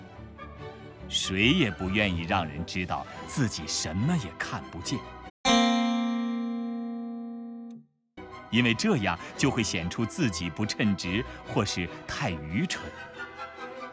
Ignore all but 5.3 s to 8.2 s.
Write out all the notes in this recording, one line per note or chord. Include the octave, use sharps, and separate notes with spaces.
A#3 C4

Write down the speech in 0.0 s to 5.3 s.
谁也不愿意让人知道自己什么也看不见，